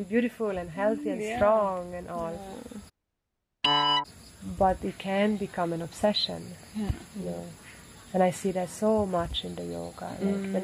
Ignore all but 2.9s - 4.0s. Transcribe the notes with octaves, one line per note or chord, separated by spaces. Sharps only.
D3 B5